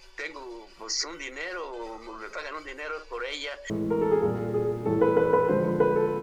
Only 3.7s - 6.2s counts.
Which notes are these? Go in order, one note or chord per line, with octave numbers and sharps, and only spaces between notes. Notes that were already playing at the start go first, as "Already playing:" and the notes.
Already playing: A2 E3 G#3
A#4
A4
G#4
A#2 G3
G#4
A2 E3 G3 A4
B4
B4
B4
D3 F3 G#3 C5
B4
A4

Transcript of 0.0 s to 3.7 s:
tengo pues un dinero, me pagan un dinero por ella,